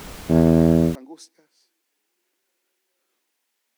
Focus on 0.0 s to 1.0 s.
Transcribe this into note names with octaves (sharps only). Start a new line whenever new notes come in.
E2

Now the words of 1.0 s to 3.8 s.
angustias.